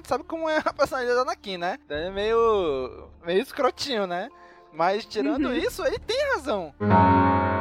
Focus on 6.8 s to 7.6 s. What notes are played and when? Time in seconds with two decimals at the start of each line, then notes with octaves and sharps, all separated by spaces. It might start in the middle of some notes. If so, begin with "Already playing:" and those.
Already playing: G#2 G#3
6.90 F#2 F#3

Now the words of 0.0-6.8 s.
gente sabe como é a personalidade do Anakin, né? Então ele é meio. meio escrotinho, né? Mas tirando Uhum. isso, ele tem razão.